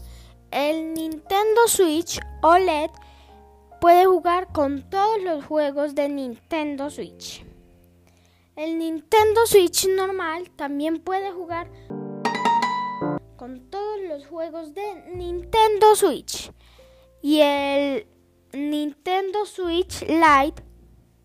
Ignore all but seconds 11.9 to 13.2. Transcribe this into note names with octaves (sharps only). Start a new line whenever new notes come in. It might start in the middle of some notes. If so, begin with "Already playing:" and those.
Already playing: D3 G3 A#3
A#5
B5
A#5
B5
D3 F3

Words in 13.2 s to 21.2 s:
con todos los juegos de Nintendo Switch. Y el Nintendo Switch Lite